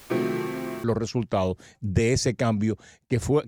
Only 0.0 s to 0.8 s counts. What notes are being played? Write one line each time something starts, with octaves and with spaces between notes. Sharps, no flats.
C3 D#3 F3 F#3 A3 C4